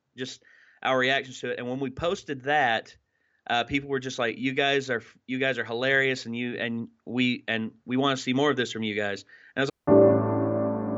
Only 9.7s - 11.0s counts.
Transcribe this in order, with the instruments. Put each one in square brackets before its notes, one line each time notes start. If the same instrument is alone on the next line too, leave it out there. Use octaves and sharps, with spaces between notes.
[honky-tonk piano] A1 A2 G3 D4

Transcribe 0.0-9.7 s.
just our reactions to it, and when we posted that, uh, people were just like, "You guys are you guys are hilarious, and you and we and we want to see more of this from you guys." And I was